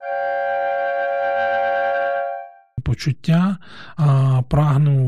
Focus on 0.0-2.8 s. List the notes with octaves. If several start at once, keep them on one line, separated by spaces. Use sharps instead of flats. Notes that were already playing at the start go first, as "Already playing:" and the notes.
C#5 F5 G5